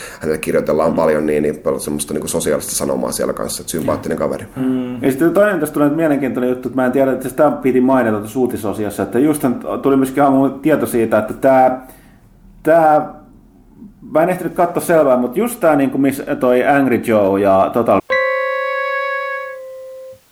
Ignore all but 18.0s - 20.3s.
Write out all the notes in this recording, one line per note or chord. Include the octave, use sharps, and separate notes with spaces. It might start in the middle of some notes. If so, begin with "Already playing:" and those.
C5 C#5 B6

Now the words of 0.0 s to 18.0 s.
Hänelle kirjoitellaan paljon niin, niin paljon semmoista niin sosiaalista sanomaa siellä kanssa, että sympaattinen kaveri. Ja sitten toinen tästä tulee mielenkiintoinen juttu, että mä en tiedä, että sitä piti mainita tuossa uutisosiossa, että just tuli myöskin aamulla tieto siitä, että tämä Tää, mä en ehtinyt katsoa selvää, mutta just tää niinku, missä toi Angry Joe ja Total